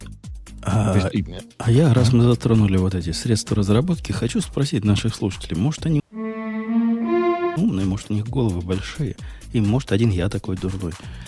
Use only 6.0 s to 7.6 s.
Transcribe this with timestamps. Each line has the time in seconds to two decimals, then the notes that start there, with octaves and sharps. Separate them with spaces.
6.16 A3
6.70 A#3
7.05 F4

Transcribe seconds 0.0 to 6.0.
А, а я, раз мы затронули вот эти средства разработки, хочу спросить наших слушателей, может, они